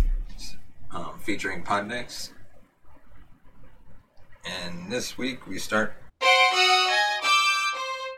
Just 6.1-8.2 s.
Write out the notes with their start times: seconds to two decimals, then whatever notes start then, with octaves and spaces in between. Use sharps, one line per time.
6.23 C5 F#5 C6 D7
6.54 F#4 F#5 D#6 E6 F#6
6.89 D#5 G#5 A#6
7.23 D6 E6 G6
7.74 C5